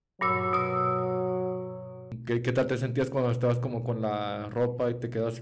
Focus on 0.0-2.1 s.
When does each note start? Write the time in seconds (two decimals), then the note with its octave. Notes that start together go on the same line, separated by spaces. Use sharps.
0.21 G2 A#2 F#3 E6
0.53 B2 E6